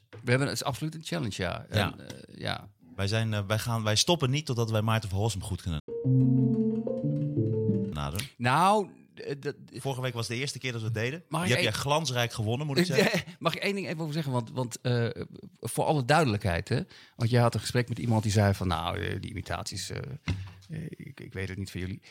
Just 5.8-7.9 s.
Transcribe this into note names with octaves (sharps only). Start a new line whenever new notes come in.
A#4
C3
A#3
A3
A3
A#3
C5
D3
D3
A2
A4
G3